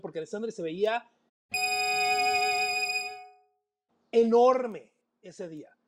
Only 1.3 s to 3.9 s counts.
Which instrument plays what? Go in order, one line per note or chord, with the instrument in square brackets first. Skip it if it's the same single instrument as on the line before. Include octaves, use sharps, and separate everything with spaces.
[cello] G#4 F#5 [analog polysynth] D#7